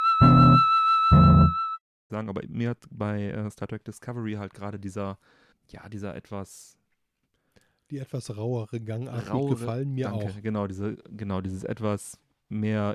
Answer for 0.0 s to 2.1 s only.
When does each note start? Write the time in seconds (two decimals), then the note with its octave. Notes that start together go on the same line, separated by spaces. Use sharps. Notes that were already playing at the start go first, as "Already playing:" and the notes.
Already playing: E6
0.21 C3 E3 B3 D4
1.12 E2 D3 F3 A3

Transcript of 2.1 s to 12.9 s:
sagen. Aber mir hat bei äh, Star Trek Discovery halt gerade dieser, ja, dieser etwas Die etwas rauere Gangart rauere, gefallen mir danke, auch. Genau, diese, genau, dieses etwas mehr